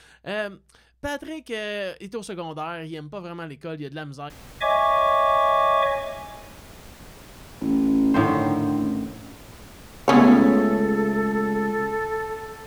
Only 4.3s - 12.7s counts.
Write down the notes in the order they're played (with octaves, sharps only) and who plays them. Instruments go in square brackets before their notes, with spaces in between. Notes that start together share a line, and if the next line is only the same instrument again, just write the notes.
[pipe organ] C#5 D#5 E5 G#5 C#6 D6
[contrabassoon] A1
[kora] A2 D#3 C5 [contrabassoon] D3
[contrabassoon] A1
[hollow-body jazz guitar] C#2 C#3 A3 [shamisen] B3 C#4 C#5 [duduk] A4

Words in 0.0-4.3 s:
Euh, Patrick euh, est au secondaire, il aime pas vraiment l'école, il a de la misère,